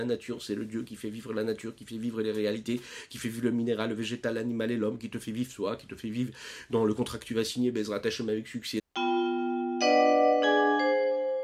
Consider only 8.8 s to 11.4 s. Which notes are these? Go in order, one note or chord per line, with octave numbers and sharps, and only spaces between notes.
B3 F4 G5
D4 B4 D5 D#5 F#5
D4 G#4 G#5
C5